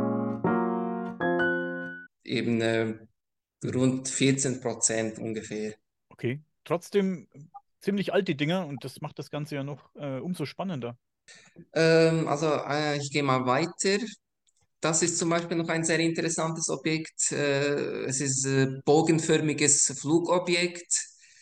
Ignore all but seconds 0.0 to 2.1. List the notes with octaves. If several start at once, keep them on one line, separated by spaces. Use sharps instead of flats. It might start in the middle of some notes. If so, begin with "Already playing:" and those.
Already playing: A#2 G#3 C#4
F#3 A#3 F4
F3 C4 F4 G#6
F#6